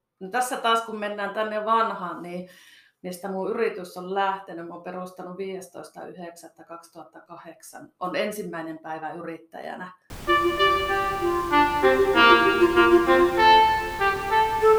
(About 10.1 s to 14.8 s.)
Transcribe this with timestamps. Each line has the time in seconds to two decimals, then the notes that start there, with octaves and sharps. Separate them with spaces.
10.27 F4 D5
10.44 F4
10.59 G4 D5
10.90 G4
11.21 F4
11.52 D4
11.82 C4 G4
11.98 G4
12.14 A#3 E4
12.30 F4
12.45 G4
12.60 F4
12.75 A#3 F4
12.91 F4
13.06 C4 F4
13.38 A4
14.00 G4
14.31 A4
14.62 A4